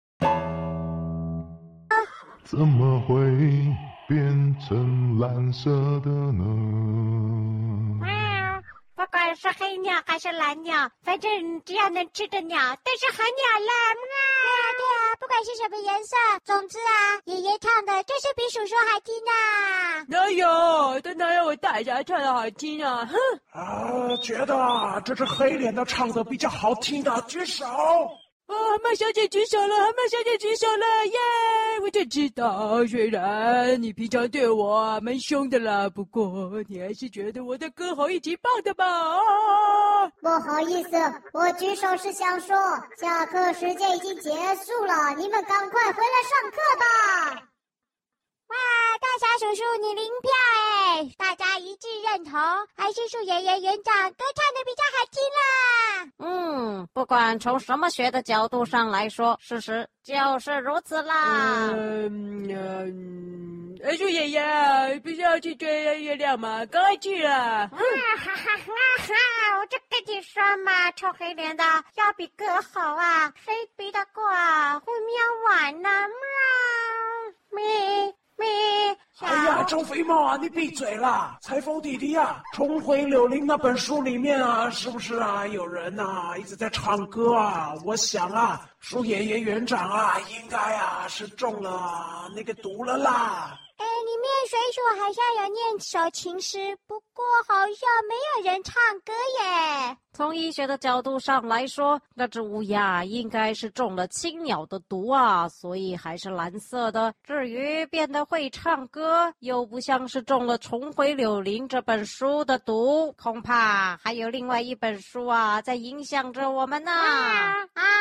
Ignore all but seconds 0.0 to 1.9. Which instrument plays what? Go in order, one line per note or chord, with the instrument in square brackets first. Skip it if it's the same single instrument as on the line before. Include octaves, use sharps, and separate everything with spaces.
[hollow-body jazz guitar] E2 C#5 A5 B5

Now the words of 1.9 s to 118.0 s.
怎么会变成蓝色的呢？不管是黑鸟还是蓝鸟，反正只要能吃的鸟都是好鸟啦。对啊，对啊，不管是什么颜色，总之啊，爷爷唱的就是比叔叔好听啊。哪有？都哪有我大侠唱的好听啊？哼！啊，觉得这只黑脸的唱的比较好听的，举手。哦，蛤蟆小姐举手了，蛤蟆小姐举手了，耶！我就知道，虽然你平常对我蛮凶的啦，不过你还是觉得我的歌喉一级棒的吧？不好意思，我举手是想说，下课时间已经结束了，你们赶快回来上课吧。哇，大侠叔叔，你零票哎！大家一致认同，还是树爷爷园长歌唱的比较好听啦。嗯，不管从什么学的角度上来说，事实就是如此啦。嗯嗯，哎，树爷爷，不是要去追月亮吗？赶快去了。啊哈哈哈哈！我就跟你说嘛，臭黑脸的要比哥好啊，谁比得过啊？会喵玩呢？喵，咪。哎呀，周肥猫啊，你闭嘴啦！裁缝弟弟啊，《重回柳林》那本书里面啊，是不是啊？有人啊一直在唱歌啊。我想啊，舒爷爷园长啊，应该啊是中了那个毒了啦。哎，里面水手好像有念首情诗，不过好像没有人唱歌耶。从医学的角度上来说，那只乌鸦应该是中了青鸟的毒啊，所以还是蓝色的。至于变得会唱歌，又不像是中了《重回柳林》这本书的毒，恐怕还有另外一本书啊在影响着我们呢。啊，啊，